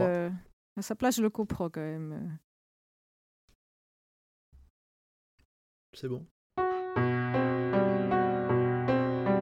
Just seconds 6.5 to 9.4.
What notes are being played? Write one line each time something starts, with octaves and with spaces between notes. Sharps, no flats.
F#4
B2
C4
G3
F#4
B2
C4
G3